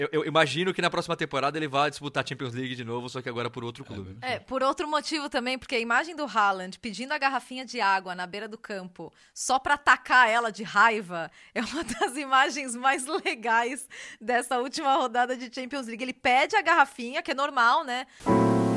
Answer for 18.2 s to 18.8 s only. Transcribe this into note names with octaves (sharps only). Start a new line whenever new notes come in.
A#2 F#3 A3 C4 E4 B5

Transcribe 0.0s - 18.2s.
Eu, eu imagino que na próxima temporada ele vai disputar a Champions League de novo, só que agora por outro clube. É, por outro motivo também, porque a imagem do Haaland pedindo a garrafinha de água na beira do campo só pra atacar ela de raiva é uma das imagens mais legais dessa última rodada de Champions League. Ele pede a garrafinha, que é normal, né?